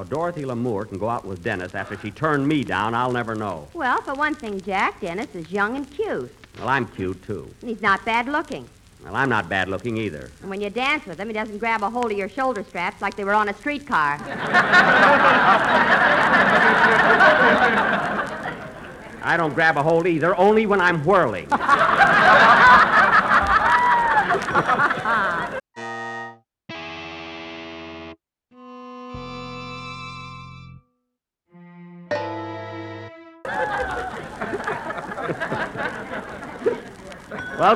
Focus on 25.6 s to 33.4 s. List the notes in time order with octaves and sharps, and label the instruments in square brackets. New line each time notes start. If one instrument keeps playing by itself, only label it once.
[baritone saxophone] A#2 [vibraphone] E5 G5 D#6 [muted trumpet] A#5
[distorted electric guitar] E4 G#4
[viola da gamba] B3 [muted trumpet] C6
[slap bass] F1 [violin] D6 E6
[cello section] F3
[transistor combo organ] G#2 A#4 [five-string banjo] F3 B4 [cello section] E4 [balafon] D5